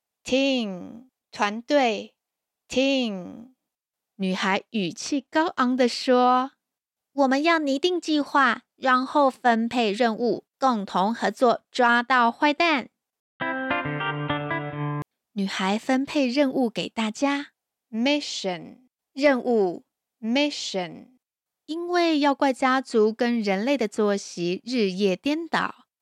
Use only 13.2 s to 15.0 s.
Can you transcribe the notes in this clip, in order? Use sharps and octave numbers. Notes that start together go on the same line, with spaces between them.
C4 E4
D4 F4
D3
G4 A#4
D3 D4
E4
D3